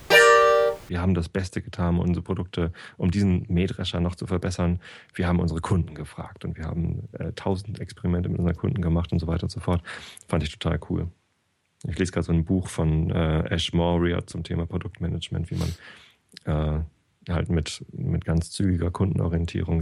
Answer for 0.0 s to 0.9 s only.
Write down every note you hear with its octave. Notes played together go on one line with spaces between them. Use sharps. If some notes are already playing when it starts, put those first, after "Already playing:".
G4 A#4 D5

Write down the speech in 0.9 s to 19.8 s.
wir haben das Beste getan, um unsere Produkte, um diesen Mähdrescher noch zu verbessern. Wir haben unsere Kunden gefragt und wir haben äh, tausend äh, Experimente mit unseren Kunden gemacht und so weiter und so fort. Fand ich total cool. Ich lese gerade so ein Buch von äh, Ash Moria zum Thema Produktmanagement, wie man äh, halt mit, mit ganz zügiger Kundenorientierung